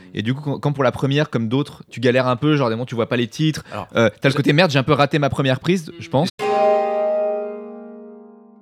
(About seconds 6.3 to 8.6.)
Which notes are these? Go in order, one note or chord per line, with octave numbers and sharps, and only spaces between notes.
G#3 A#3 G4 D#5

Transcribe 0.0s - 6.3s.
Et du coup, quand, quand pour la première, comme d'autres, tu galères un peu, genre, des moments, tu vois pas les titres. Alors, Euh, T'as le côté merde, j'ai un peu raté ma première prise, je pense.